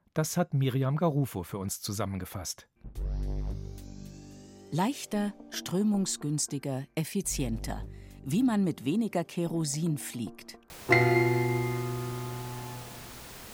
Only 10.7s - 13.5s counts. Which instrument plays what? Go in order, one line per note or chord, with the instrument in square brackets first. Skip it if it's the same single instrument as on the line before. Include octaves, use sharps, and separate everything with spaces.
[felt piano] B2 F4 C7